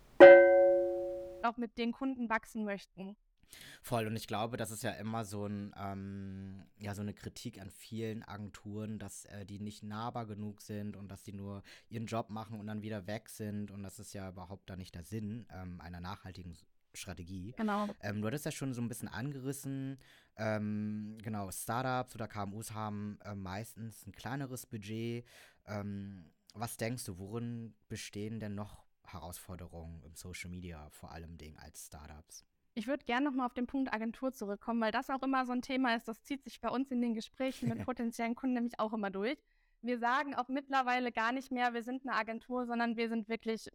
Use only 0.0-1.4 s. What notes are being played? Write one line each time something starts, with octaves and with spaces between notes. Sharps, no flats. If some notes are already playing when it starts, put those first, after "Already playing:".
F4 C#5 F#5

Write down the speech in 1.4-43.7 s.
auch mit den Kunden wachsen möchten. Voll, und ich glaube, das ist ja immer so ein, ähm, ja, so eine Kritik an vielen Agenturen, dass äh, die nicht nahbar genug sind und dass die nur ihren Job machen und dann wieder weg sind. Und das ist ja überhaupt da nicht der Sinn ähm, einer nachhaltigen Strategie. Genau. Ähm, du hattest ja schon so ein bisschen angerissen. Ähm, genau, Startups oder KMUs haben äh, meistens ein kleineres Budget. Ähm, was denkst du, worin bestehen denn noch Herausforderungen im Social Media, vor allem Dingen als Startups? Ich würde gerne nochmal auf den Punkt Agentur zurückkommen, weil das auch immer so ein Thema ist, das zieht sich bei uns in den Gesprächen mit potenziellen Kunden nämlich auch immer durch. Wir sagen auch mittlerweile gar nicht mehr, wir sind eine Agentur, sondern wir sind wirklich